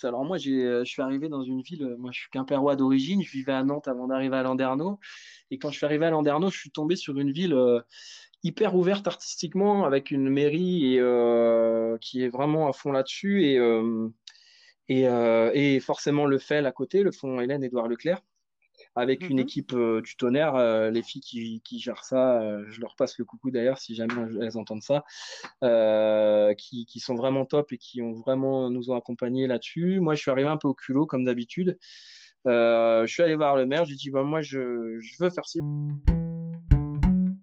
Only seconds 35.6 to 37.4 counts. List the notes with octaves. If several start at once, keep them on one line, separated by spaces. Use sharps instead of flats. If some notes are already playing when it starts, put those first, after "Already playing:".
Already playing: D3
E3
D3
F#3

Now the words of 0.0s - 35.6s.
Alors moi, je suis arrivé dans une ville, moi je suis quimpérois d'origine, je vivais à Nantes avant d'arriver à Landerneau. Et quand je suis arrivé à Landerneau, je suis tombé sur une ville euh, hyper ouverte artistiquement, avec une mairie et, qui est vraiment à fond là-dessus. Et, et, euh, et forcément le FEL à côté, le fonds Hélène Édouard Leclerc, avec une mhm. équipe euh, du tonnerre, euh, les filles qui, qui gèrent ça, euh, je leur passe le coucou d'ailleurs si jamais elles entendent ça, qui, qui sont vraiment top et qui ont vraiment nous ont accompagnés là-dessus. Moi, je suis arrivé un peu au culot comme d'habitude. je suis allé voir le maire, j'ai dit bah moi je, je veux faire ci,